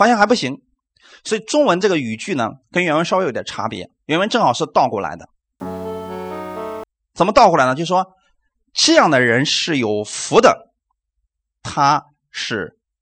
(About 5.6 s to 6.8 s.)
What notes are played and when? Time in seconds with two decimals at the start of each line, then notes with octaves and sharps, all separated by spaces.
5.61 F#2 A3
5.85 A4
6.07 F#3
6.30 D#4
6.54 A3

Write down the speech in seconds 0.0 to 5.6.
发现还不行。所以中文这个语句呢，跟原文稍微有点差别。原文正好是倒过来的，